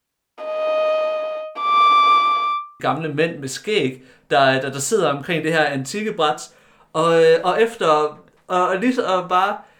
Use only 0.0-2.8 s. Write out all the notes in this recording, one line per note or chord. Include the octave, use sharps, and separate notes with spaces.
D#5
D6